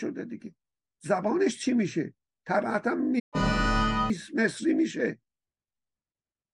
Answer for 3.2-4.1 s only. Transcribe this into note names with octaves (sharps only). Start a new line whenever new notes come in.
D#1 A2 D3 D4 B4 D#5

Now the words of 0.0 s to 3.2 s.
شده دیگه. زبانش چی میشه؟ طبعا